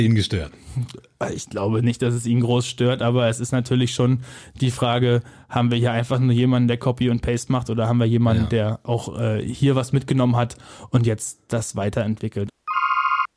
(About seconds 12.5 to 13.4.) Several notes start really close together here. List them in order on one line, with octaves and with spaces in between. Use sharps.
D#6 C6 F6 C#6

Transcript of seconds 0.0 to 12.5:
ihn gestört. Ich glaube nicht, dass es ihn groß stört, aber es ist natürlich schon die Frage, haben wir hier einfach nur jemanden, der Copy und Paste macht oder haben wir jemanden, ja. der auch äh, hier was mitgenommen hat und jetzt das weiterentwickelt?